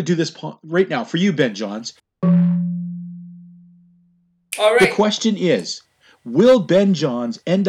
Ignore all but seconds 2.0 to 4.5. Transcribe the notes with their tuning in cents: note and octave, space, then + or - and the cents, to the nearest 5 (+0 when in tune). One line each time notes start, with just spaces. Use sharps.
F3 +0